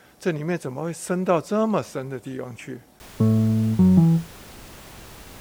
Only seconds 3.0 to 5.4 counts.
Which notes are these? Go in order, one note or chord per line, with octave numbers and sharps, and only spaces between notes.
A2 A3
F#2 F#3
E3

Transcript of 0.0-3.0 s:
这里面怎么会深到这么深的地方去？